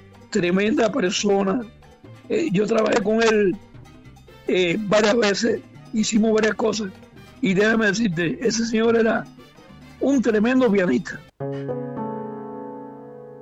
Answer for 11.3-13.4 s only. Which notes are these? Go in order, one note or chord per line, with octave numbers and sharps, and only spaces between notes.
C#3
B3
A3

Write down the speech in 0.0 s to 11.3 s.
tremenda persona. Eh, yo trabajé con él eh, varias veces, hicimos varias cosas. Y déjame decirte, ese señor era un tremendo pianista.